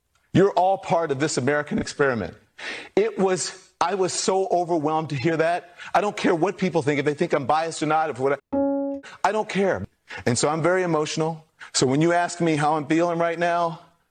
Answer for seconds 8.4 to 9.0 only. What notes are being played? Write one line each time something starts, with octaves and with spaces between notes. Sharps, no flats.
C#4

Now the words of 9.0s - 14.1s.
I don't care. And so I'm very emotional. So when you ask me how I'm feeling right now,